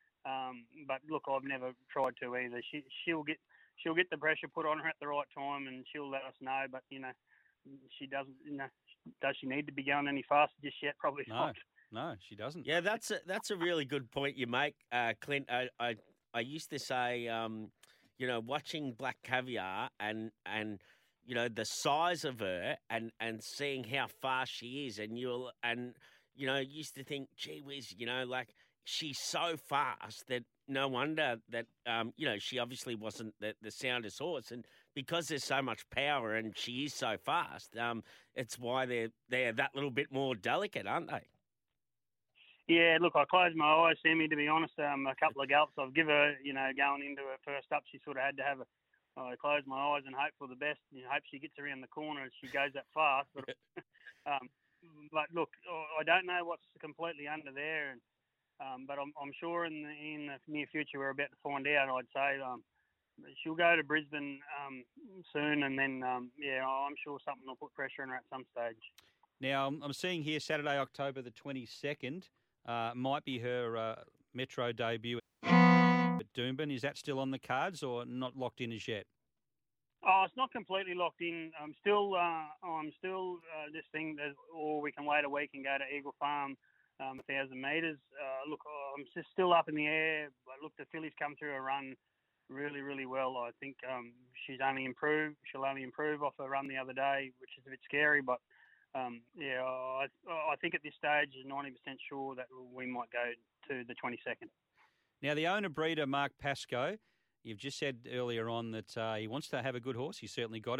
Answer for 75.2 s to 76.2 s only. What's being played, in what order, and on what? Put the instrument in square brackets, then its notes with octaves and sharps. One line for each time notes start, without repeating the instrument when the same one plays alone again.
[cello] F3 B3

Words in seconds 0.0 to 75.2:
Um, but look, I've never tried to either. She she'll get she'll get the pressure put on her at the right time, and she'll let us know. But you know, she doesn't. You know, does she need to be going any faster just yet? Probably No, not. no, she doesn't. Yeah, that's a, that's a really good point you make, uh, Clint. I, I I used to say, um, you know, watching Black Caviar and and you know the size of her and and seeing how fast she is, and you'll and you know used to think, gee whiz, you know, like she's so fast that no wonder that um, you know she obviously wasn't the, the soundest horse, and because there's so much power and she is so fast, um, it's why they're they're that little bit more delicate, aren't they? Yeah, look, I closed my eyes, Sammy. To be honest, um, a couple of gallops I've give her, you know, going into her first up, she sort of had to have a. I closed my eyes and hope for the best. You know, hope she gets around the corner and she goes that fast. But, um, but look, I don't know what's completely under there, and um, but I'm, I'm sure in the in the near future we're about to find out. I'd say um, she'll go to Brisbane um, soon, and then um, yeah, I'm sure something will put pressure on her at some stage. Now, I'm I'm seeing here Saturday, October the 22nd, uh, might be her uh, Metro debut